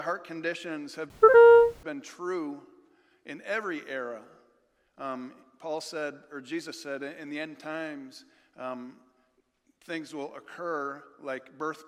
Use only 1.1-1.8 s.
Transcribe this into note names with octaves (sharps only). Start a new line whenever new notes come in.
A4
C5
A#4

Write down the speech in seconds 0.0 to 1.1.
heart conditions have